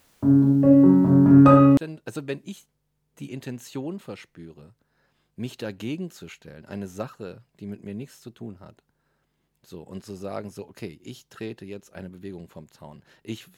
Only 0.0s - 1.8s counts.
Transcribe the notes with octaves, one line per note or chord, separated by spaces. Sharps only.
C#3
C#3
C#4
F#3
C#3
C#3
C#4 D#6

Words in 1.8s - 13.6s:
denn, also wenn ich die Intention verspüre, mich dagegen zu stellen, eine Sache, die mit mir nichts zu tun hat, so, und zu sagen, so, okay, ich trete jetzt eine Bewegung vom Zaun. Ich